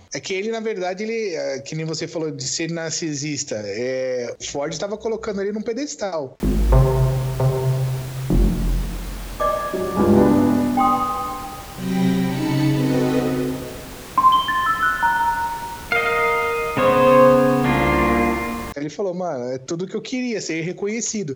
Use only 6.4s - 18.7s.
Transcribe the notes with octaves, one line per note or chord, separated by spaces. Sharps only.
G#1
C3
C3
F1
D5 D#5 D6
F#3
C#2 G2 G#3
B3 D4 E5
G5 C6 D#6
C3 F#3 G5 B5 A#6
C#3 D#4 A5 B5 C#7
C4 F#4 A4 B4 D#5
C6
G7
A6
E6
F#6
A#5
A#4 D#5 F5
C#3 B3 C5 C#5
C2 A#3 D4 F4